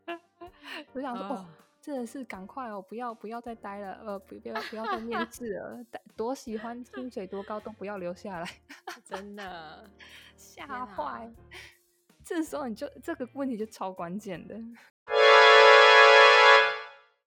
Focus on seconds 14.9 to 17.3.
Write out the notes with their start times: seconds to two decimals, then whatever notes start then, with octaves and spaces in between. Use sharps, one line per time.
15.09 A4 B4 C#5 D5 F5 G#5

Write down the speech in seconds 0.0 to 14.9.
我想说，哦，真的是赶快哦，不要不要再待了，呃，不不要不要再面试了，多喜欢薪水多高都不要留下来，真的吓坏。这时候你就这个问题就超关键的，